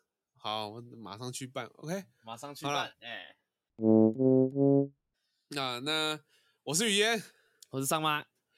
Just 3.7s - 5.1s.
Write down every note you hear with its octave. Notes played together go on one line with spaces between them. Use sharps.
A2
C3
C#3